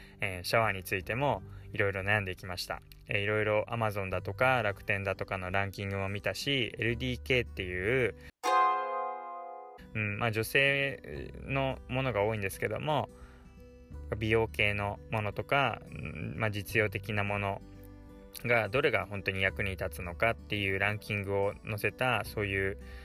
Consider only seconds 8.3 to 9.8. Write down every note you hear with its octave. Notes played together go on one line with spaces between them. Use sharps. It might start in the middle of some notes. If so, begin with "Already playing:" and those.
B3 F4 G#4 C5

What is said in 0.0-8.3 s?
えー、シャワーについてもいろいろ悩んでいきました。えー、いろいろ Amazon だとか楽天だとかのランキングも見たし、LDK っていう、